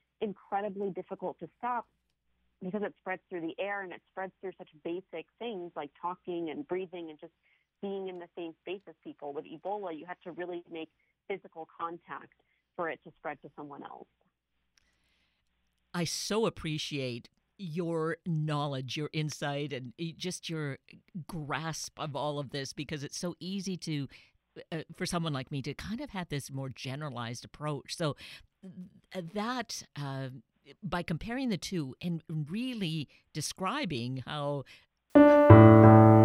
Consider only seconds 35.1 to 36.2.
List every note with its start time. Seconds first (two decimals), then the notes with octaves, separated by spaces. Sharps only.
35.15 D4
35.50 A2
35.83 A2